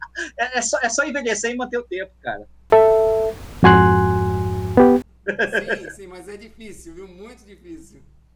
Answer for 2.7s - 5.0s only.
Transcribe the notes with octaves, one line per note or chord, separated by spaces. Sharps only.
A4 E5
F2 G#2 F#4 G#5 C6 F#6
B3 G4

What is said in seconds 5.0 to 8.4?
Sim, sim, mas é difícil, viu? Muito difícil.